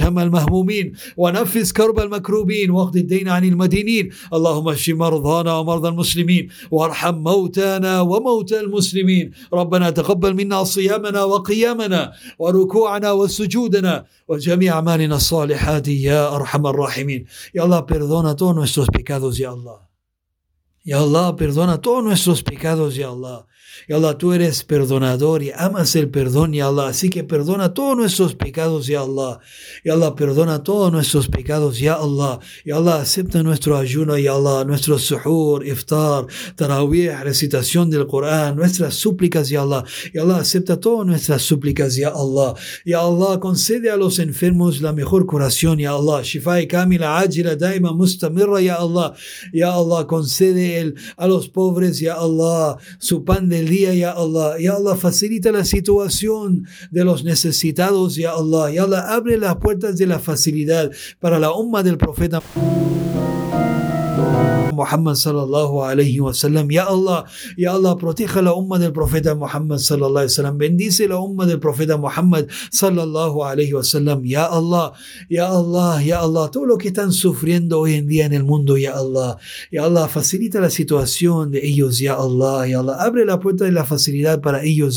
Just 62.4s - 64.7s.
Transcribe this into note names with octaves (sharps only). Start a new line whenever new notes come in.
C#3 E3 F3 E4
C4 A#4 D#5
D#3 A#3 D#4 E4 D#5 F5
E5
D3 E3 C4 G4 A#4 B4
A#2 C#3 E4 B4 D#5 F#5